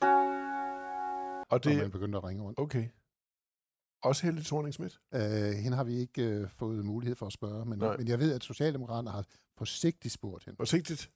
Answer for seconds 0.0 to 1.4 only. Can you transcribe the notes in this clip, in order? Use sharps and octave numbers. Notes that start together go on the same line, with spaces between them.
C#4 F#4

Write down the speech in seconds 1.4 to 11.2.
Og det... og man begyndte at ringe rundt. okay. Også Helle thorning Schmidt. Øh, hende har vi ikke øh, fået mulighed for at spørge, men, Nej. men jeg ved, at Socialdemokraterne har forsigtigt spurgt hende. Forsigtigt.